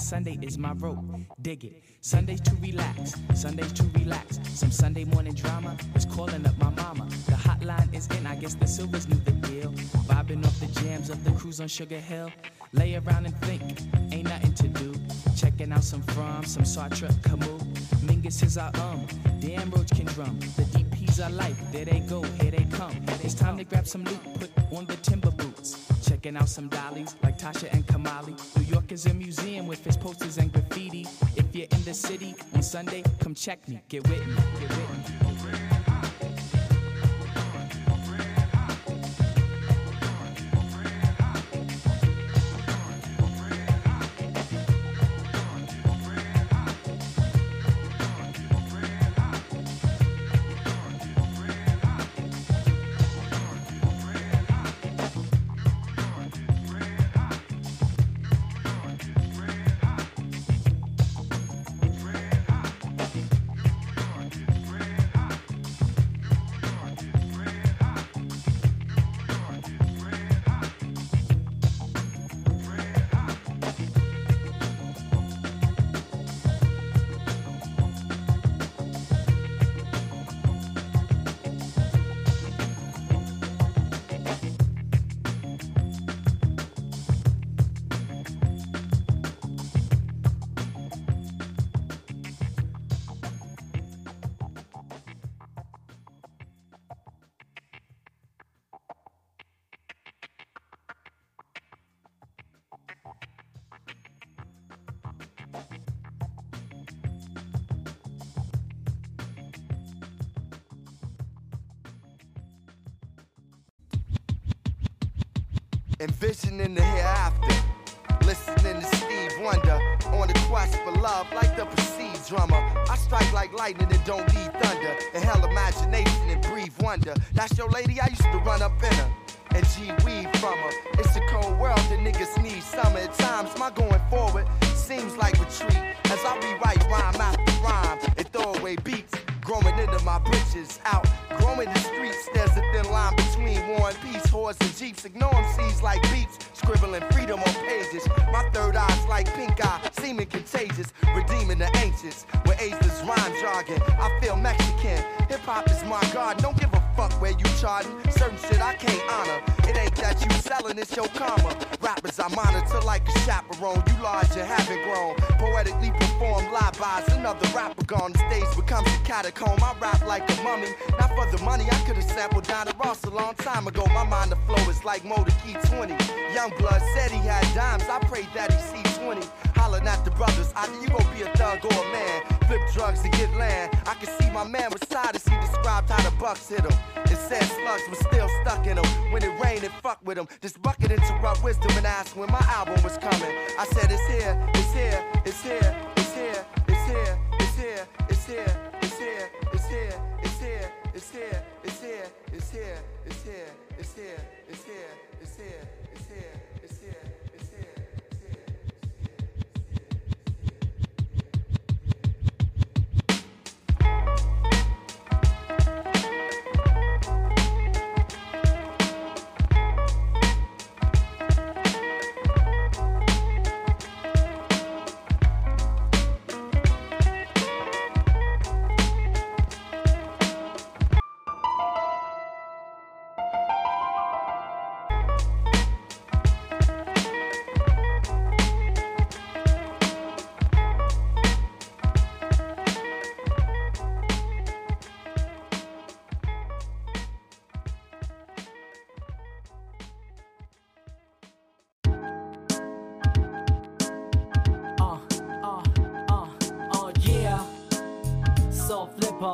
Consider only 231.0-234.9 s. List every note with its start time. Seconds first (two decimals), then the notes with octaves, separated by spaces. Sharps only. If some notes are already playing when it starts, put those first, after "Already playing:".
Already playing: D6
231.27 D6
231.44 B5
231.59 F5
231.76 E5
233.18 F5
233.33 F5
233.49 G5
233.65 B5
233.81 C6
233.97 D6
234.13 E5
234.28 F5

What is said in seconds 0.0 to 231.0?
Sunday is my rope, dig it. Sundays to relax, Sundays to relax. Some Sunday morning drama is calling up my mama. The hotline is in, I guess the Silvers knew the deal. Vibing off the jams of the cruise on Sugar Hill. Lay around and think, ain't nothing to do. Checking out some Fromm, some Sartre, Camus. Mingus is our um, damn Roach can drum. The DPs are like, there they go, here they come. It's time to grab some loot, put on the timber boots. Checking out some dollies like Tasha and Kamali. New York is a museum with its posters and graffiti. If you're in the city on Sunday, come check me, get with me, get with me. Envisioning the hereafter. Listening to Steve Wonder on the quest for love, like the perceived drummer. I strike like lightning and don't need thunder. And hell, imagination and breathe wonder. That's your lady, I used to run up in her. And G weed from her. It's a cold world, the niggas need summer. At times, my going forward seems like retreat. As I rewrite rhyme after rhyme and throw away beats growing into my britches. Out, growing the streets, there's a thin line between war and peace, horse and jeeps. Ignore them seas like beats, scribbling freedom on pages. My third eye's like pink eye, seeming contagious, redeeming the ancients. With ageless rhyme jargon, I feel Mexican. Hip hop is my god, don't give fuck where you charting. Certain shit I can't honor. It ain't that you selling, it's your karma. Rappers I monitor like a chaperone. You large and haven't grown. Poetically perform live bys. Another rapper gone. The stage becomes a catacomb. I rap like a mummy. Not for the money, I could've sampled the Ross a long time ago. My mind to flow is like Motor Key 20. Young blood said he had dimes. I prayed that he see 20. Hollering at the brothers. Either you gon' be a thug or a man. Flip drugs and get land. I can see my man tired as he described how the bucks hit him. It said slugs was still stuck in him. When it rained, it fucked with him. This bucket interrupt wisdom and asked when my album was coming. I said it's here, it's here, it's here, it's here, it's here, it's here, it's here, it's here, it's here, it's here, it's here, it's here, it's here, it's here, it's here, it's here, it's here, it's here, it's here, it's here.